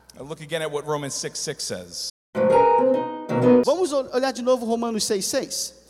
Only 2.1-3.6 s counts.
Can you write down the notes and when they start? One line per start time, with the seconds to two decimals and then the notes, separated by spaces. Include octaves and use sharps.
2.35 G#2 F3 F#3 A3
2.50 G#4 A#4 B4 G#5 A#5
2.78 C4
2.94 D#4
3.29 B2 D#3 F#3 A#3
3.42 F#3 B3 D#4 A#4 D#5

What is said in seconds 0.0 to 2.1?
Now look again at what Romans 6 6 says.